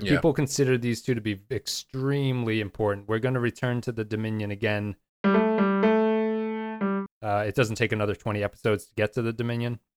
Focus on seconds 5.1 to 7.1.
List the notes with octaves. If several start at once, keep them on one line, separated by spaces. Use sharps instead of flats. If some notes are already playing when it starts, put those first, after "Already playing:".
G3
A3
G3
A3
G3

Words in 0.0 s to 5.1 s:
Yeah. People consider these two to be extremely important. We're going to return to the Dominion again.